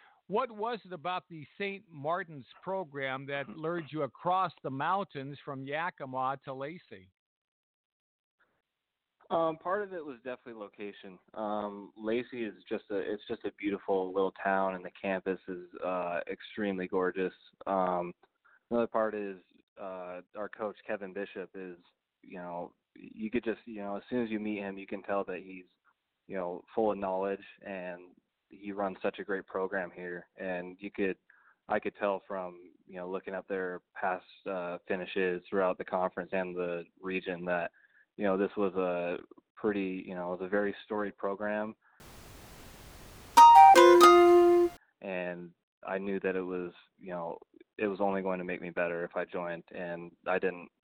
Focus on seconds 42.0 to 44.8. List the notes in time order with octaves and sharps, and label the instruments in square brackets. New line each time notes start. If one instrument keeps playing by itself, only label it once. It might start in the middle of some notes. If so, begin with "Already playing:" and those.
[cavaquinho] A#5 D#6
[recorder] G5
[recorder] F4 [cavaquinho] B4 C5
[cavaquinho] F5 D#6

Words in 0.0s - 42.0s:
What was it about the St. Martin's program that lured you across the mountains from Yakima to Lacey? Um, part of it was definitely location. Um, Lacey is just a it's just a beautiful little town, and the campus is uh, extremely gorgeous. Um, another part is uh, our coach Kevin Bishop is you know you could just you know as soon as you meet him, you can tell that he's you know full of knowledge and he runs such a great program here. And you could I could tell from you know looking at their past uh, finishes throughout the conference and the region that you know this was a pretty you know it was a very storied program